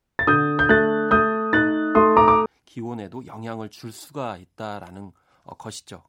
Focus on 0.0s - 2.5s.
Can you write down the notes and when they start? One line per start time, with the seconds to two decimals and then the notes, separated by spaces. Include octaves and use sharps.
0.19 A6
0.27 D3 D#6 G6
0.59 G6
0.69 A3 F#6 A6
1.11 A3 D#6 G6
1.53 D#4 F#6 A6
1.95 A3 C6 D#6
2.17 A#5 D6
2.28 D6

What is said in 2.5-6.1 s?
기온에도 영향을 줄 수가 있다라는 어, 것이죠.